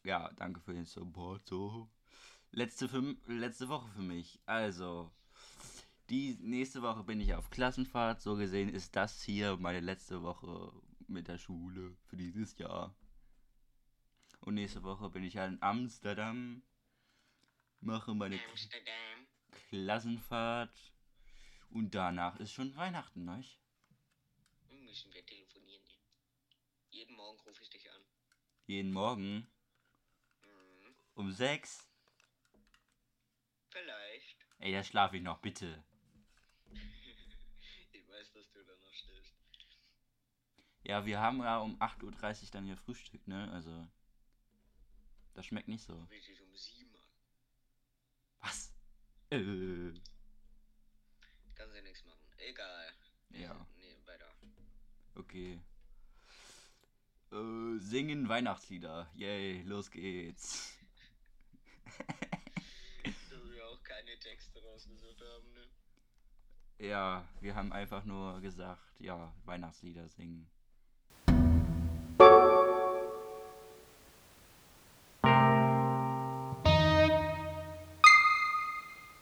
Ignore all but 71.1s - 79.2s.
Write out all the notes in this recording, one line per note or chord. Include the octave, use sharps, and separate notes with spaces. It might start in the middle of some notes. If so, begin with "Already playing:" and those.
E2
F#4 A4 C#5 D6
C3 A3 A#4 C5
F2 D#3 D#4
D#6 C7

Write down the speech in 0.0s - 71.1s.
Ja, danke für den Support. So. Letzte, für, letzte Woche für mich. Also, die nächste Woche bin ich auf Klassenfahrt. So gesehen ist das hier meine letzte Woche mit der Schule für dieses Jahr. Und nächste Woche bin ich ja in Amsterdam. Mache meine Amsterdam. Klassenfahrt. Und danach ist schon Weihnachten, ne? Müssen wir telefonieren. Jeden Morgen rufe ich dich an. Jeden Morgen Mhm. um sechs. Vielleicht. Ey, da schlafe ich noch, bitte. Ich weiß, dass du da noch stehst. Ja, wir haben ja um 8.30 Uhr dann hier Frühstück, ne? Also. Das schmeckt nicht so. Richtig um sieben an. Was? Äh. Kannst ja nichts machen. Egal. Ja. Okay. Äh, singen Weihnachtslieder. Yay, los geht's. Dass wir auch keine Texte rausgesucht haben, ne? Ja, wir haben einfach nur gesagt, ja, Weihnachtslieder singen.